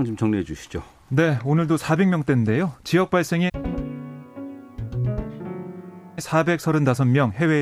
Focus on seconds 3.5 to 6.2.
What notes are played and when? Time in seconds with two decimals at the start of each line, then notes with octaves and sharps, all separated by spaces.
3.54 D3 C#4
3.64 F3 B3
3.73 D3 C#4
4.36 C#4
4.78 A2
4.92 B2
5.05 C#3 G#3
5.18 D3 A3
5.40 F3
5.45 F#3